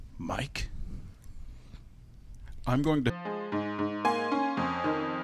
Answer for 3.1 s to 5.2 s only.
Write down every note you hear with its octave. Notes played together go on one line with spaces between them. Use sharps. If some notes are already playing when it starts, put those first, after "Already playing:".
Already playing: F3
G#3
G#2
G#2
A#3 G#5 C6
C#4
F2
D#3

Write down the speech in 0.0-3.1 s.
Mike? I'm going to